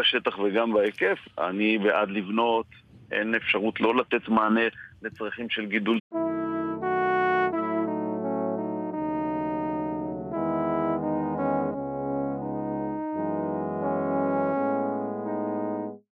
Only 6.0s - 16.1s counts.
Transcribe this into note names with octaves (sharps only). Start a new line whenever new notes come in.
F#2 D#3 A3 E4
F#4
A2 F#3 A3 E4
D#4
C#4
D#4
D#2 C#3 F#3 A3 D#4
E2 D#3 G#3 B3 E4
D#4
C#4
C#2 C#3 G#3 B3 C#4
D#4
F#2 E3 G#3 B3
C#4
A2 G#3 B3
D#4